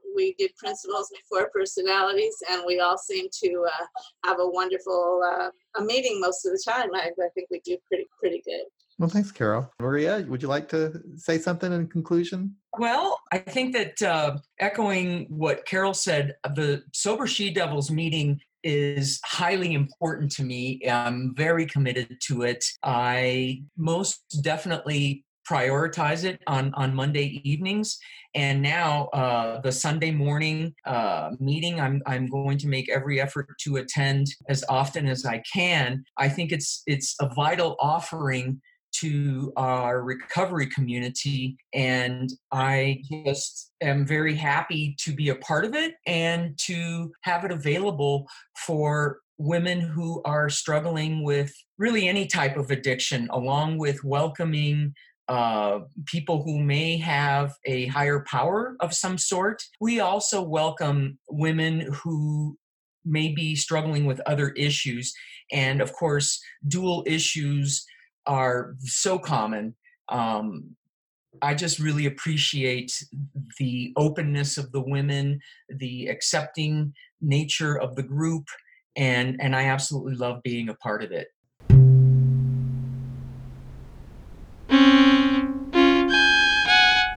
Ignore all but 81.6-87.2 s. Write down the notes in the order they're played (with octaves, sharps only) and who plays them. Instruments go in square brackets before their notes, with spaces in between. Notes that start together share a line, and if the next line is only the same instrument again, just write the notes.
[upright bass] C3 A#3
[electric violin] C4 C#4
C#4 F4
G#5 G6
F#5 G#5